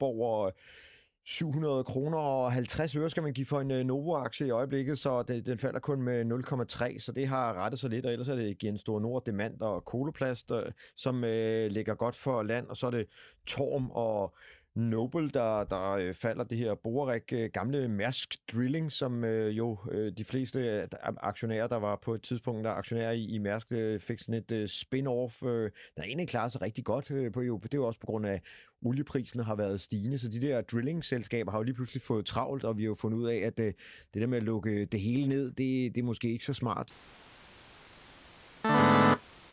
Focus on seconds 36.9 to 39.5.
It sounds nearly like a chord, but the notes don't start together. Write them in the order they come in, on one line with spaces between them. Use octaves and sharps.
A3 D3 B3 G#2